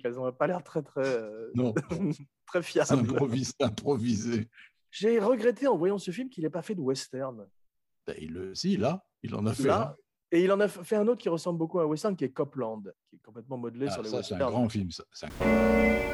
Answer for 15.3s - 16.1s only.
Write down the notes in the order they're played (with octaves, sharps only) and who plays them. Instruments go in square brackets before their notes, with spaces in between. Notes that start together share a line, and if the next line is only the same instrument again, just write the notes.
[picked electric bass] B1 A3 [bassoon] F#2 [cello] D4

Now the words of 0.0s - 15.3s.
Elles n'ont pas l'air très, très, euh, non. très fiables. improvisé. J'ai regretté en voyant ce film qu'il n'ait pas fait de western. Ben, il le, si, là, il en a fait là, Et il en a fait un autre qui ressemble beaucoup à un western, qui est Copland, qui est complètement modelé ah, sur les ça, C'est un grand film, C'est un